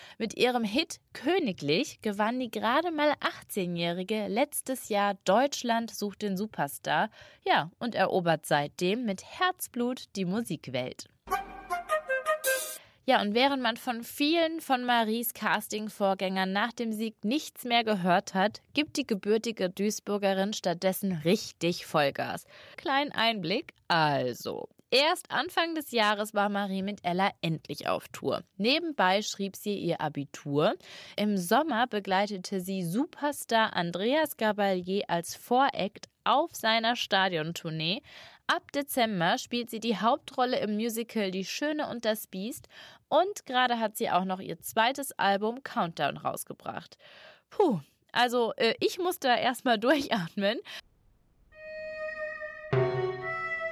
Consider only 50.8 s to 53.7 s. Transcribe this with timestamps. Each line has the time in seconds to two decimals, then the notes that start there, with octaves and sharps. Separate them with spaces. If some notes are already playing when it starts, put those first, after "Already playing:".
51.57 D#5
52.73 C3 F#4
53.23 E5